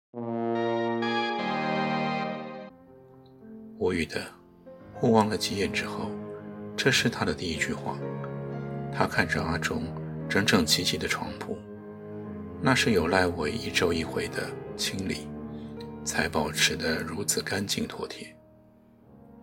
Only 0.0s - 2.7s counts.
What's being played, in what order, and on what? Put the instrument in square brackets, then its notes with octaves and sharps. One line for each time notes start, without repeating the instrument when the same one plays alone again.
[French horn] A#2
[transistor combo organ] A#4
G#4 G#5 D6
[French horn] D#2 [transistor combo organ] G3 C5 D#5